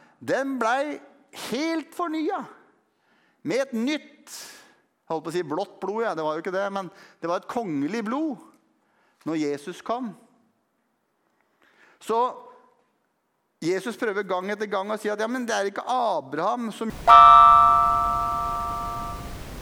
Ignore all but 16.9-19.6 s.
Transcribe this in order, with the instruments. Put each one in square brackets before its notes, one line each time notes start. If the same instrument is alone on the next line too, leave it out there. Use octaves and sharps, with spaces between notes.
[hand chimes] F5 A#5 D6 E6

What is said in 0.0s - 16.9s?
den blei helt fornya. Med et nytt jeg holdt på å si blått blod, ja. det var jo ikke det, men det var et kongelig blod når Jesus kom. Så Jesus prøver gang etter gang å si at ja, men det er ikke Abraham som